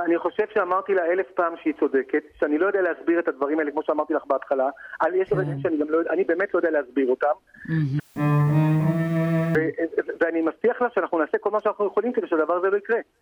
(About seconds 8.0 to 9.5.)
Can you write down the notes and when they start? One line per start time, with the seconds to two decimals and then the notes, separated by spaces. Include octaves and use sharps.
8.17 D3
8.51 D#3
8.84 E3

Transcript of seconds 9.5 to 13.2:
ואני מבטיח לה שאנחנו נעשה כל מה שאנחנו יכולים כדי שהדבר הזה לא יקרה.